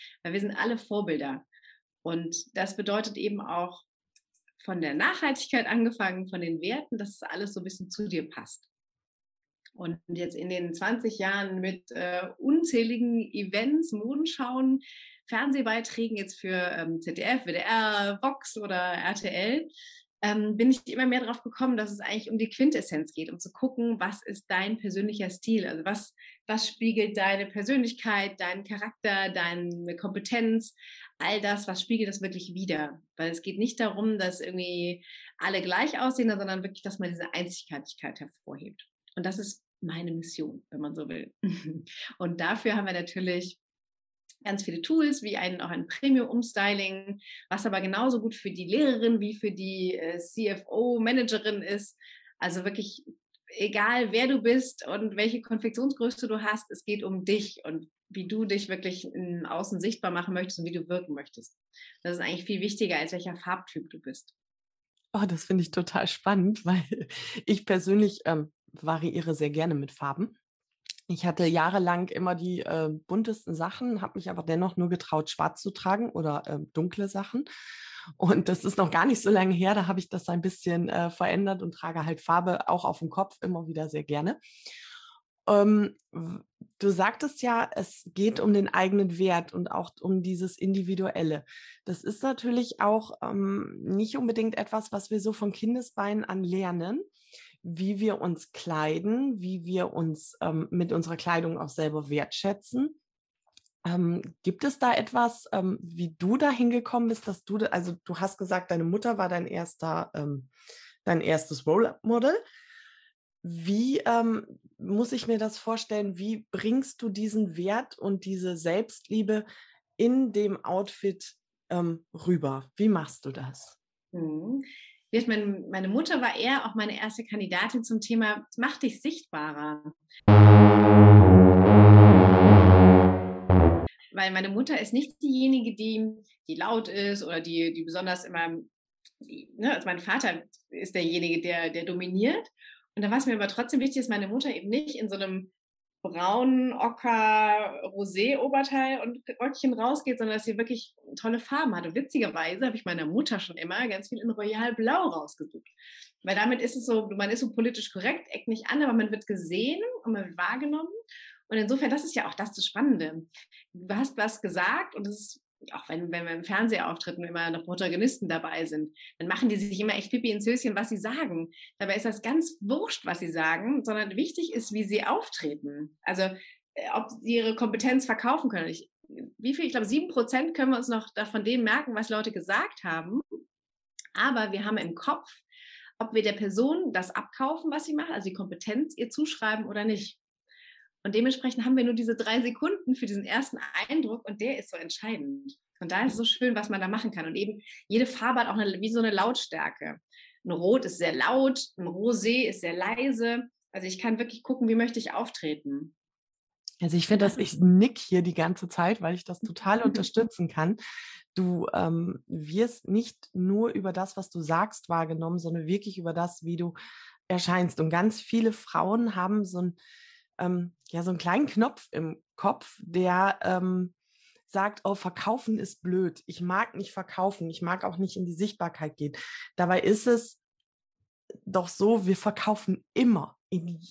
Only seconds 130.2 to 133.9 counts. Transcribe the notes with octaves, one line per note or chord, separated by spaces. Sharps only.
G#2
F#2
G#2
F#2
G#2
F#2
F#2
E2